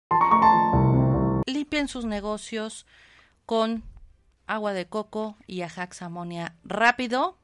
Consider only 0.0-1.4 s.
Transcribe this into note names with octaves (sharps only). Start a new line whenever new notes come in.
F3 A5 C6
A#5 C#6
A3 A#5 C#6
A5 C6
F3
C2
C3
C2